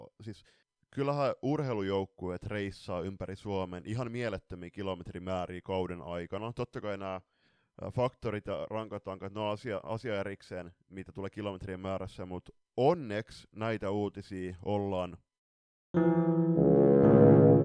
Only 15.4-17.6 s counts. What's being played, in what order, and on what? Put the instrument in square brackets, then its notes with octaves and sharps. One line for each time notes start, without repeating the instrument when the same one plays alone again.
[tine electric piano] E3 F3
[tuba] C#2
[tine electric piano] A2 D#3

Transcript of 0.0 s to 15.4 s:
siis kyllähän urheilujoukkueet reissaa ympäri Suomen ihan mielettömiä kilometrimääriä kauden aikana. Totta kai nämä faktorit ja rankatankat, ne on asia, asia erikseen, mitä tulee kilometrien määrässä, mutta onneksi näitä uutisia ollaan